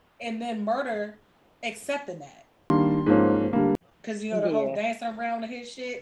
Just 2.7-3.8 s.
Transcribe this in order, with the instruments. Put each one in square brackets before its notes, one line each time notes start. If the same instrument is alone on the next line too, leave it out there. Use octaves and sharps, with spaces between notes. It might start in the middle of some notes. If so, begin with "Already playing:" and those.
Already playing: [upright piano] D#3 G3 A#3 D4 C6
G#2 F3 A#3 C#4
D3 G3 A#3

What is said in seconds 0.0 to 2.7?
and then Murda accepting that